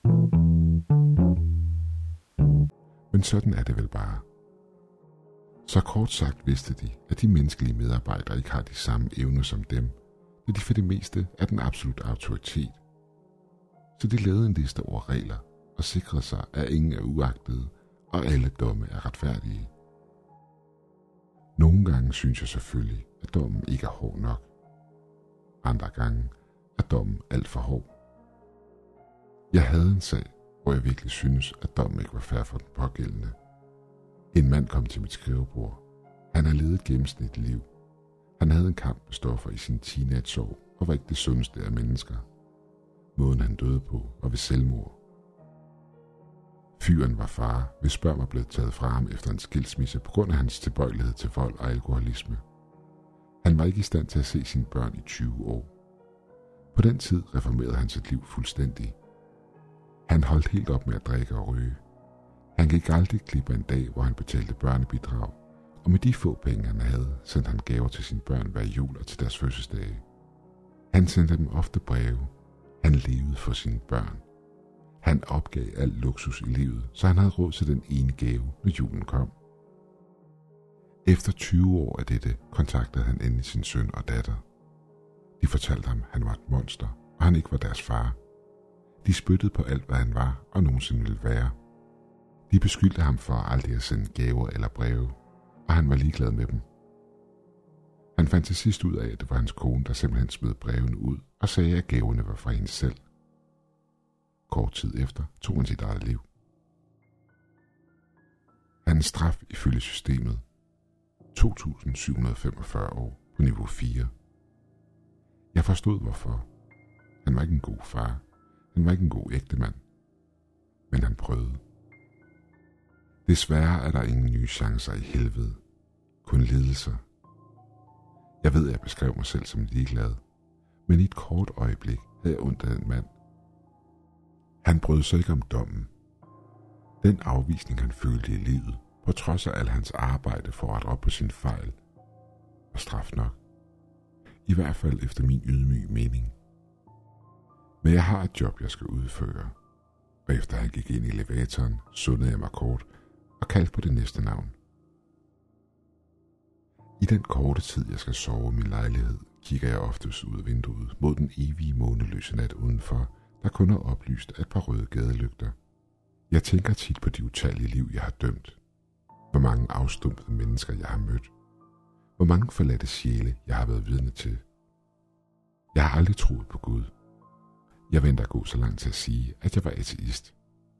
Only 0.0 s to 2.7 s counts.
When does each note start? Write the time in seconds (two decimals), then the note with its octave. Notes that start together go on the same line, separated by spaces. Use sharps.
0.05 A#2 E3
0.33 E2 E3
0.90 D3
1.17 E2 F3 B3 C#4
1.36 E2
2.39 C2 D3